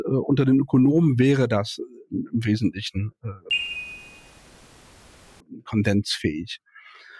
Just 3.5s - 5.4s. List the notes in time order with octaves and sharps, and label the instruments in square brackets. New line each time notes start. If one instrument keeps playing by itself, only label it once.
[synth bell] D#7 F7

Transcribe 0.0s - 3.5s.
Äh, unter den Ökonomen wäre das im Wesentlichen äh,